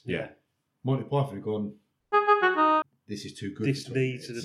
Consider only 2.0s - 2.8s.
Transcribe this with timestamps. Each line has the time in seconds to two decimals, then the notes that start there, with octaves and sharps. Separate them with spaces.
2.13 G#4
2.28 G#4
2.42 F#4
2.57 D#4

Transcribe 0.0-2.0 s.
yeah, Monty Python have gone,